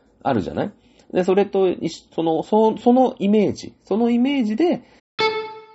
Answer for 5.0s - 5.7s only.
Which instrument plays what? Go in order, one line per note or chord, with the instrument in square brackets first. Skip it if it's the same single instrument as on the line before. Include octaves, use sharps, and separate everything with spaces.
[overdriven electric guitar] A4